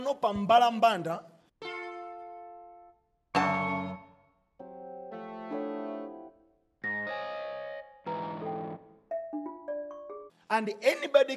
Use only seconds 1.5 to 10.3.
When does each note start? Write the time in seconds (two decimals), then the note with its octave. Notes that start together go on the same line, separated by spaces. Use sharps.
1.62 F4 A4
3.35 F#2 C#3 G#3 A3 D4 F#5 A5 C#6
4.59 F#3 C4 G4
5.12 F3 A3
5.51 D4 E4 G4 A4 C#5 F#5
6.84 G#2 A#6
7.07 C5 C#5 D#5 G#5
8.06 G#2 E3 B4 A#5
8.42 A4 G5
9.11 E5
9.33 D4
9.46 F4
9.68 D5
9.91 C#6
10.10 G#4